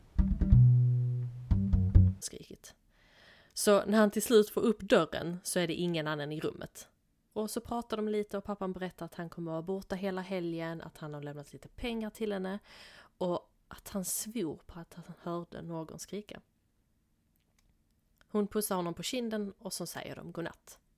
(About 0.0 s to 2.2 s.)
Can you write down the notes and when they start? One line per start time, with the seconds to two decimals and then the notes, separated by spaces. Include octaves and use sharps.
0.19 G3
0.31 A3
0.41 G3
0.52 B2
1.51 G2
1.73 F#2
1.95 F#2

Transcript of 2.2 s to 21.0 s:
skrikit. Så när han till slut får upp dörren så är det ingen annan i rummet. Och så pratar de lite och pappan berättar att han kommer att vara borta hela helgen, att han har lämnat lite pengar till henne och att han svor på att han hörde någon skrika. Hon pussar honom på kinden och så säger de godnatt.